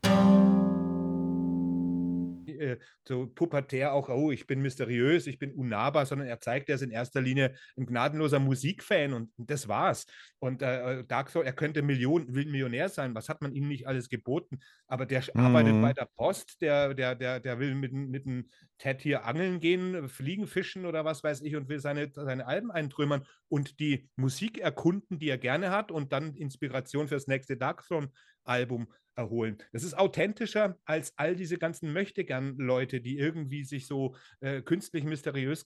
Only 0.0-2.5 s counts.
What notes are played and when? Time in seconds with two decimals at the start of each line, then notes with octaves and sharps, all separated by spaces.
0.04 F2 G3 C4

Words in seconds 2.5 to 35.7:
äh, so pubertär auch, oh, ich bin mysteriös, ich bin unnahbar, sondern er zeigt, er ist in erster Linie ein gnadenloser Musikfan und, und das war's. Und äh, Dark Soul, er könnte Million, will Millionär sein, was hat man ihm nicht alles geboten? Aber der mhm. arbeitet bei der Post, der, der, der, der will mit, mit einem Ted hier angeln gehen, fliegen, fischen oder was weiß ich und will seine, seine Alben eintrümmern und die Musik erkunden, die er gerne hat und dann Inspiration fürs nächste Dark Throne Album erholen. Das ist authentischer als all diese ganzen Möchtegern-Leute, die irgendwie sich so äh, künstlich mysteriös